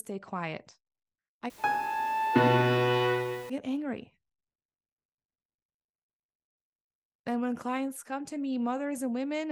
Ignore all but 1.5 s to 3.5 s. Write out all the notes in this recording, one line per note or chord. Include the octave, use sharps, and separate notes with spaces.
G#5 A5
B2 F#4 B4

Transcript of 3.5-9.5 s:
get angry and when clients come to me, mothers and women,